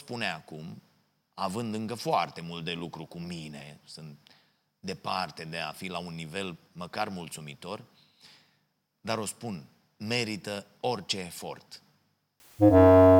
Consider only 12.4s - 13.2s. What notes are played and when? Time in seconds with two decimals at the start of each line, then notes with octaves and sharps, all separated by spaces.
12.61 G#2
12.71 F#2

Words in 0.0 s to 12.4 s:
spune acum, având încă foarte mult de lucru cu mine, sunt departe de a fi la un nivel măcar mulțumitor, dar o spun, merită orice efort